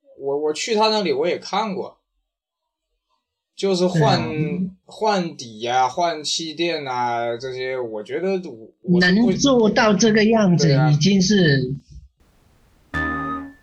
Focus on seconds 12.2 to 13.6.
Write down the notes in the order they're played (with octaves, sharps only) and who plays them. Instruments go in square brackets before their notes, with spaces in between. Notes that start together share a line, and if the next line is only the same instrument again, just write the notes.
[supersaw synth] D#2 [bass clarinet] C#4 [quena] D#6 [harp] A6